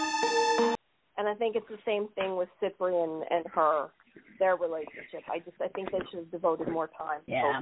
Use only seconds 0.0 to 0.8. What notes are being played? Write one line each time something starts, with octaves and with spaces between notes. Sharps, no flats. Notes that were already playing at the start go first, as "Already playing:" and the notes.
Already playing: D#4 A5
A#4
A#3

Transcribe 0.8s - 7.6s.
And I think it's the same thing with Cyprien and her, their relationship. I just I think they should have devoted more time to Yeah.